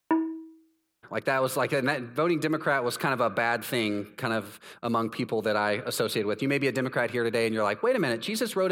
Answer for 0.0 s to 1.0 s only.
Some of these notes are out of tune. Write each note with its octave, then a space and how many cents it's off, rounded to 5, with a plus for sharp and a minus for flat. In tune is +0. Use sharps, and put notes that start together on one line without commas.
E4 -35